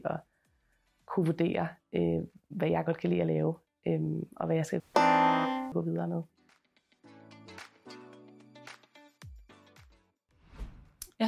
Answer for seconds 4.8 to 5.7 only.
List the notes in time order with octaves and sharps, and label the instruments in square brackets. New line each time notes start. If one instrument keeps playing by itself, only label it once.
[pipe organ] E3 D#4 [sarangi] C4 [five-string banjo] D4 [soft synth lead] A5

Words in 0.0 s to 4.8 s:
at kunne vurdere, øh, hvad jeg godt kan lide at lave, øh, og hvad jeg skal